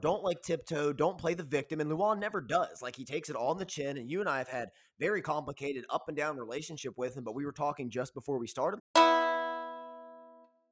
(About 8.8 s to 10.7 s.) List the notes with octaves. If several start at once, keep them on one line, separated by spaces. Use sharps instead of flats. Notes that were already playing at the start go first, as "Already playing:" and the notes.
B3 E4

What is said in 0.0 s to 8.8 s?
Don't like tiptoe. Don't play the victim. And Lewan never does. Like he takes it all on the chin. And you and I have had very complicated up and down relationship with him. But we were talking just before we started.